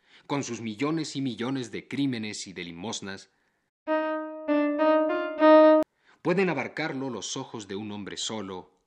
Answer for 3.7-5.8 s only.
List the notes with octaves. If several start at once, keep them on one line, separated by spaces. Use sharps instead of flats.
D#4
D4
D#4
F4
D#4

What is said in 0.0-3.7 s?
con sus millones y millones de crímenes y de limosnas,